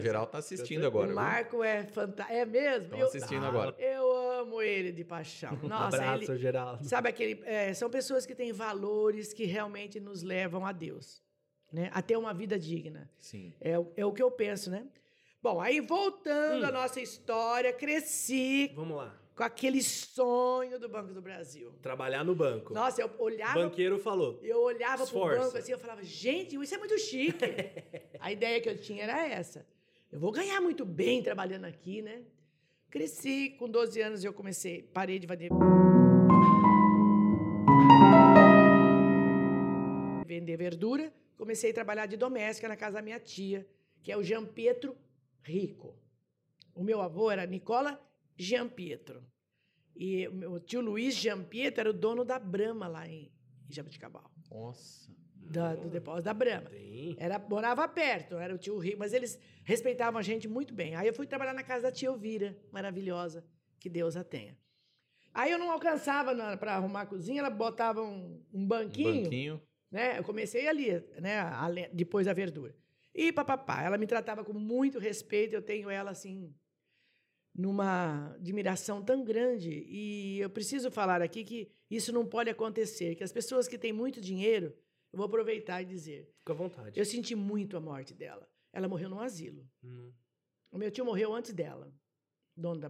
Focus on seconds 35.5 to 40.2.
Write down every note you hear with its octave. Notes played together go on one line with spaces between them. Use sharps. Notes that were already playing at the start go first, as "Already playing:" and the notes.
Already playing: E2 F#3
F#3
B2
G#2 C6
G#2 B5
G#3
G#2
C#3 B5
A#5
G3
E5
G3 D#5